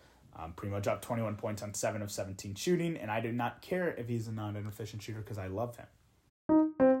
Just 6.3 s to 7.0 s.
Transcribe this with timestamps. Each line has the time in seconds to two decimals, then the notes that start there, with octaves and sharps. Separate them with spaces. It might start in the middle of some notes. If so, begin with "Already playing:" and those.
6.49 D#4
6.80 C4